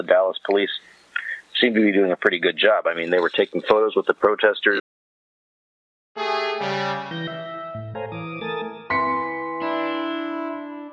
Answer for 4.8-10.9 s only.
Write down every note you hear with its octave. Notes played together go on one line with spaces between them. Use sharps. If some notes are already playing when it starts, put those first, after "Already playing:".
A3 G4 G#4
C#3 G3
E3 G6 A#6
E5
A2
A4 C5 C#5 F5 G#5 A#5
E3 D6 D#6
A3 A#4 G#5 A5 D#6 A6
E3 C6 B6 C#7
D4 E4